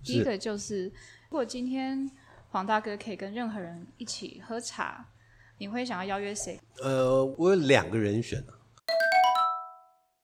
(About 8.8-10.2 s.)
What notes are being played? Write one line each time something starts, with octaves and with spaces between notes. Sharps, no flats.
E5
G6
F#5
B5
E6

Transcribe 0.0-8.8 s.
第一个就是，如果今天黄大哥可以跟任何人一起喝茶，你会想要邀约谁？呃，我有两个人选啊，